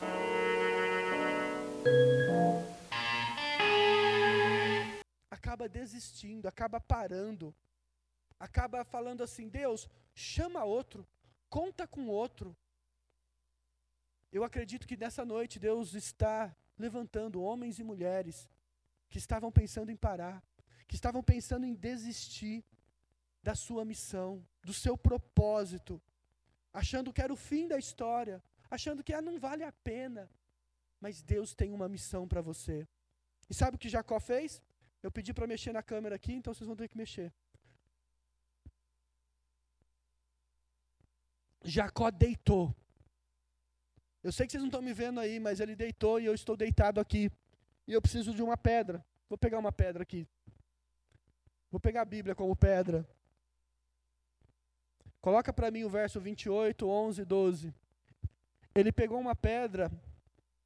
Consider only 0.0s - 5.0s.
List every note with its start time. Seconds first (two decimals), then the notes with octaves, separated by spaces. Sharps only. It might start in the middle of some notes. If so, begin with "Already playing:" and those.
0.01 A2 D#3 F#3
1.10 B2 D3 A3
1.86 C3 B4 G#6
2.28 A#2 D3 F3 A#3
2.92 A#2
3.37 D4
3.60 A2 G#4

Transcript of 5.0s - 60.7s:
Acaba desistindo, acaba parando, acaba falando assim: Deus, chama outro, conta com outro. Eu acredito que nessa noite Deus está levantando homens e mulheres que estavam pensando em parar, que estavam pensando em desistir da sua missão, do seu propósito, achando que era o fim da história, achando que ah, não vale a pena. Mas Deus tem uma missão para você. E sabe o que Jacó fez? Eu pedi para mexer na câmera aqui, então vocês vão ter que mexer. Jacó deitou. Eu sei que vocês não estão me vendo aí, mas ele deitou e eu estou deitado aqui. E eu preciso de uma pedra. Vou pegar uma pedra aqui. Vou pegar a Bíblia como pedra. Coloca para mim o verso 28, 11, 12. Ele pegou uma pedra,